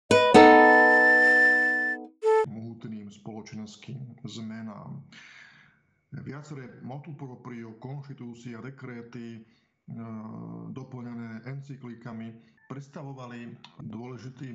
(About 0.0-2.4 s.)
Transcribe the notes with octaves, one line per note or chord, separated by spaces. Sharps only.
B4 D#5
B3 D#4 A4 A6
A4